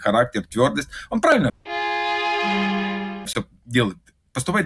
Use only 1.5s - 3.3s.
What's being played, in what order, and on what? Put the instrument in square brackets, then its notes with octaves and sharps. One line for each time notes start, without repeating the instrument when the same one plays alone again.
[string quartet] F4 G#4
[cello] G3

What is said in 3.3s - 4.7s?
все делает поступать